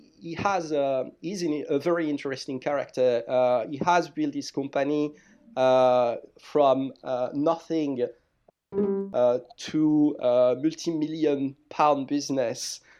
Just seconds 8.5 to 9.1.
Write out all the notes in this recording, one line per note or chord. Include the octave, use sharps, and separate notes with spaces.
G3
G#3
G3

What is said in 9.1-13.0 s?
to a multi-million pound business